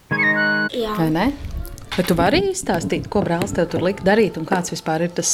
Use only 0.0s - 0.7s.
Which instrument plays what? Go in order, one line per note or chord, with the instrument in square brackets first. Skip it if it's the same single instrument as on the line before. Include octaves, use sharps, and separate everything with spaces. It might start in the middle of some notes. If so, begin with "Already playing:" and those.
[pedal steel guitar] D#3 G#3 D#4 G#4 C#5 [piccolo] G#6
[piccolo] C#7
A#6
F#6